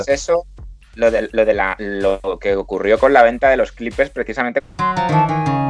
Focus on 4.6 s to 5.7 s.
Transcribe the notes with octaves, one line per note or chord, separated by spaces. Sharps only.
F#3 C6
F3 A#5
D#3 E3 A5
D#3 G#5
C#3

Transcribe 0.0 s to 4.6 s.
Es eso, lo de, lo de la, lo que ocurrió con la venta de los Clippers precisamente